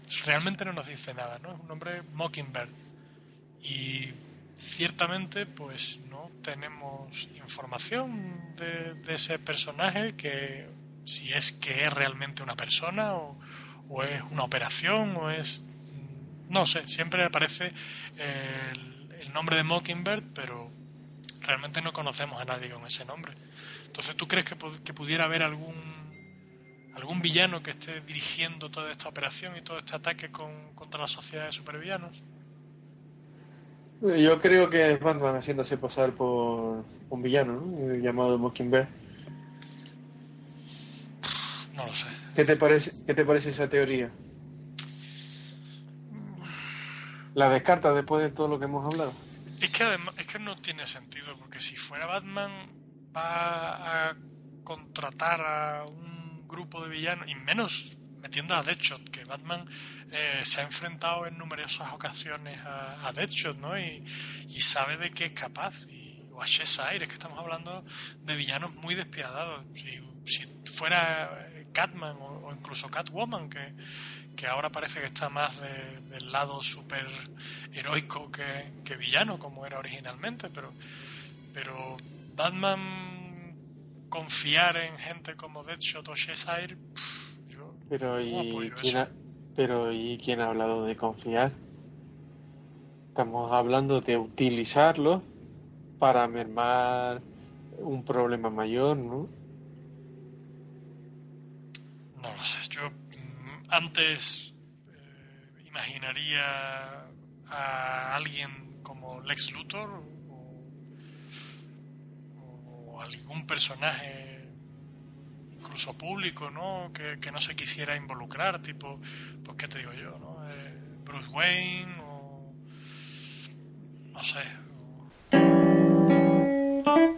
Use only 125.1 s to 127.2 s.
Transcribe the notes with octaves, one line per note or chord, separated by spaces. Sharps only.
F#2 E3 G3 C#4
C#4
D4
E4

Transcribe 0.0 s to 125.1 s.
realmente no nos dice nada, ¿no? Es un nombre Mockingbird. Y ciertamente, pues no tenemos información de, ese personaje que si es que es realmente una persona o, o es una operación o es no sé, siempre aparece el, el, nombre de Mockingbird, pero realmente no conocemos a nadie con ese nombre. Entonces, ¿tú crees que, que pudiera haber algún algún villano que esté dirigiendo toda esta operación y todo este ataque con, contra la sociedad de supervillanos? Yo creo que es Batman haciéndose pasar por un villano, ¿no? llamado Mockingbird. No lo sé. ¿Qué te parece, qué te parece esa teoría? ¿La descarta después de todo lo que hemos hablado? Es que además, es que no tiene sentido, porque si fuera Batman va a contratar a un grupo de villanos, y menos metiendo a Deadshot, que Batman eh, se ha enfrentado en numerosas ocasiones a, Deadshot, ¿no? Y, y, sabe de qué es capaz. Y, o a Cheshire, es que estamos hablando de villanos muy despiadados. Si, si fuera Catman o, o, incluso Catwoman, que, que ahora parece que está más de, del lado super heroico que, que, villano, como era originalmente, pero, pero Batman confiar en gente como Deadshot o Cheshire, yo pero y quién ha, pero y quién ha hablado de confiar estamos hablando de utilizarlo para mermar un problema mayor no no lo sé antes eh, imaginaría a alguien como Lex Luthor o, algún personaje incluso público, ¿no? Que, que, no se quisiera involucrar, tipo, pues qué te digo yo, ¿no? Eh, Bruce Wayne o no sé,